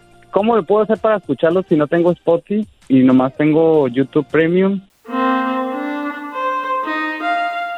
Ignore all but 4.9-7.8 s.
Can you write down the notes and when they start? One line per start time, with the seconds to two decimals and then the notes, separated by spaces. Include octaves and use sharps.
5.07 A#3 C4
5.73 D4
6.34 C5
6.85 D#4
7.23 F5